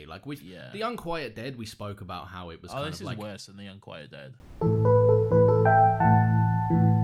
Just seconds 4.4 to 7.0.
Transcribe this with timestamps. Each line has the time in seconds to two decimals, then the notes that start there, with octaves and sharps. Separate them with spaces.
4.61 A2 E3 A4
4.85 B4
5.09 A4
5.31 A2 E3 B4
5.48 A4
5.65 E5 G5
6.00 A2 E3 F#5 A5
6.70 A2 E3